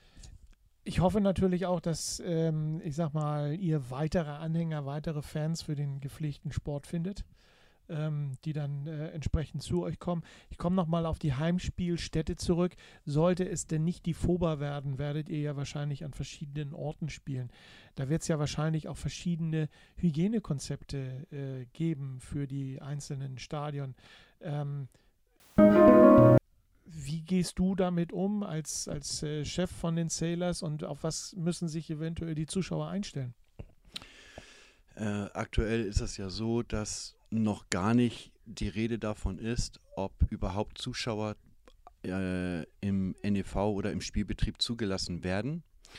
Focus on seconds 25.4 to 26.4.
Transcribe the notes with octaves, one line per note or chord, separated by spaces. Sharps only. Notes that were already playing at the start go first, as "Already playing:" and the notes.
G#3 D#4
F4
D#4
B3
C#4
B2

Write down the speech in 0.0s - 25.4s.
Ich hoffe natürlich auch, dass, ähm, ich sag mal, ihr weitere Anhänger, weitere Fans für den gepflegten Sport findet ähm, die dann äh, entsprechend zu euch kommen. Ich komme nochmal auf die Heimspielstätte zurück. Sollte es denn nicht die FOBA werden, werdet ihr ja wahrscheinlich an verschiedenen Orten spielen. Da wird es ja wahrscheinlich auch verschiedene Hygienekonzepte äh, geben für die einzelnen Stadien. Ähm,